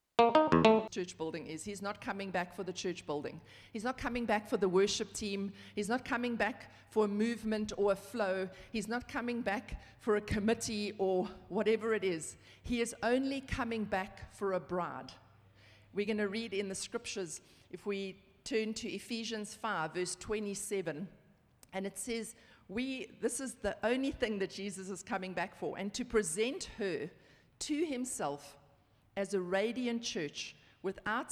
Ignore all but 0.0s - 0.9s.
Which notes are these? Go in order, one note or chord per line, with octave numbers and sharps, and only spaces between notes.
A#3
D#4
E2
A3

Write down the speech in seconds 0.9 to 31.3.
church building is, he's not coming back for the church building. He's not coming back for the worship team. He's not coming back for a movement or a flow. He's not coming back for a committee or whatever it is. He is only coming back for a bride. We're going to read in the scriptures, if we turn to Ephesians 5, verse 27, and it says, we, this is the only thing that Jesus is coming back for, and to present her to himself as a radiant church without